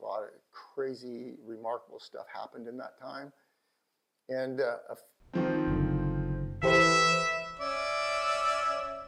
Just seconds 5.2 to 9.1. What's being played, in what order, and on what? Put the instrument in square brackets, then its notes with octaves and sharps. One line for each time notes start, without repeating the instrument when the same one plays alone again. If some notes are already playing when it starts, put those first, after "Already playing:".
[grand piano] D#3 F3 C4
[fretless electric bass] F#1 D3
[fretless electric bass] E3 [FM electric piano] E4 G4 C5 [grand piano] A4 B4 [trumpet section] E5
[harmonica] C#4 D5 E5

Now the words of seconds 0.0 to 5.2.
A lot of crazy, remarkable stuff happened in that time. And uh, a